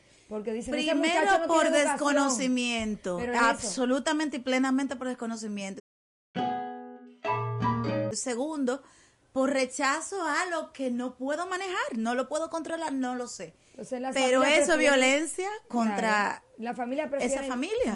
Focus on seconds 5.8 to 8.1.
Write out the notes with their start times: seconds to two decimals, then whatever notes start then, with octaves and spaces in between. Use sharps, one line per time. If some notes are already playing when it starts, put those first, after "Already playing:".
6.36 B3 G#4
7.25 A#2 G#4 E5 A5 B5
7.60 D#2 A#3 B5
7.84 G#3 D#4 G#4 C#5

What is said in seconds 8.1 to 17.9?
Y segundo, por rechazo a lo que no puedo manejar, no lo puedo controlar, no lo sé. Entonces, Pero eso, violencia contra la familia prefiere esa familia.